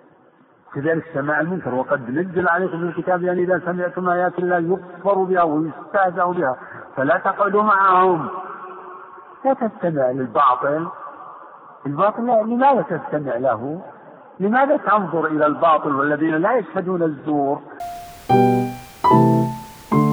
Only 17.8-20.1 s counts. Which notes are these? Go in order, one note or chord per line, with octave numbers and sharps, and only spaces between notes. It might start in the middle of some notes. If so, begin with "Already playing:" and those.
Already playing: F5
B2 G3 B3 G5
B5
C3 E3 A3 A5
D3 A3 C6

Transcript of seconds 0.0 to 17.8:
كذلك سماع المنكر. وقد نزل عليكم في الكتاب يعني إذا سمعتم آيات الله يكفر بها ويستهزأ بها فلا تقعدوا معهم. لا تستمع للباطل. الباطل لماذا تستمع له؟ لماذا تنظر إلى الباطل والذين لا يشهدون الزور